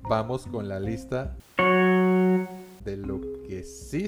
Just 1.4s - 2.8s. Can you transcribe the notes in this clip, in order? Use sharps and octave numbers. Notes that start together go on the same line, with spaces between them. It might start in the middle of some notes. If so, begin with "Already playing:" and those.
F#3 C#5